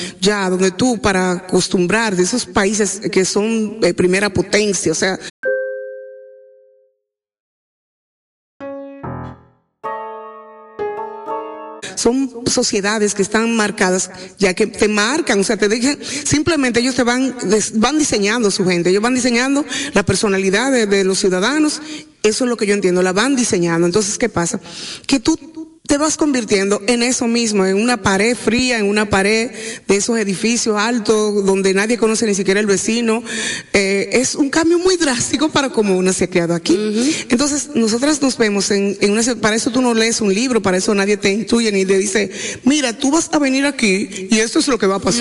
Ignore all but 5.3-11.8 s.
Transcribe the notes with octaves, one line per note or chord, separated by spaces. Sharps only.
G#4 C5 G6
C#4
E1
A3 C#5 D#5
G#4
A3
D#4 A4 C#5